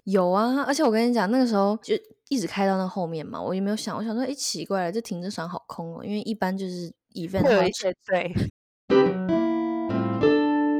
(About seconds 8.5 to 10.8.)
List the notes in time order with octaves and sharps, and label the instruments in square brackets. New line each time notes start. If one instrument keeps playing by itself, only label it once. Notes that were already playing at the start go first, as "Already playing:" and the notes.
[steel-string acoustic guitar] D3 C4 D#4 G4 B4 A5
F#3
A#3 E4
A2 G3 C4 F4
D4 A4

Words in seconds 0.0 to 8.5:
有啊，而且我跟你讲，那个时候就一直开到那后面嘛，我也没有想，我想说，哎，奇怪了，这停车场好空哦，因为一般就是。event 会有一些对，